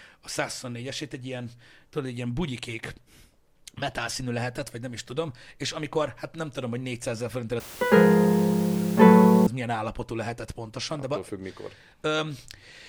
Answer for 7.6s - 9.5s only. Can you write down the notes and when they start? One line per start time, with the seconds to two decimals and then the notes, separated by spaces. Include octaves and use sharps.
7.81 B4
7.91 G#2 F3 G#4 A#4
8.97 A2 F#3 A4 B4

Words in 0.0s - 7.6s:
a 124-esét, egy ilyen, tudod, egy ilyen bugyikék metálszínű lehetett, vagy nem is tudom, és amikor, hát nem tudom, hogy 400 ezer forintért